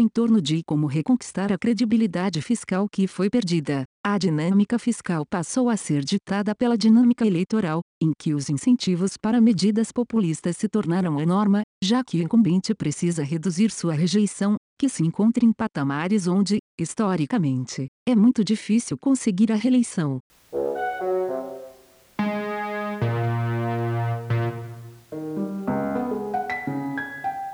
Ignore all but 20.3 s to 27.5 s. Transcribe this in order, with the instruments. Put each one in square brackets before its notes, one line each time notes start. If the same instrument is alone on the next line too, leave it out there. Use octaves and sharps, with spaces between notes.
[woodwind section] C#2
F#5
F#3
C3
[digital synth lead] G#3
A#2
A#2
[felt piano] D#3
G3
C#2
B3
G#3
F#5
B6
C#3
G#6
G5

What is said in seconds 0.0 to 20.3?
em torno de como reconquistar a credibilidade fiscal que foi perdida. A dinâmica fiscal passou a ser ditada pela dinâmica eleitoral, em que os incentivos para medidas populistas se tornaram a norma, já que o incumbente precisa reduzir sua rejeição, que se encontra em patamares onde, historicamente, é muito difícil conseguir a reeleição.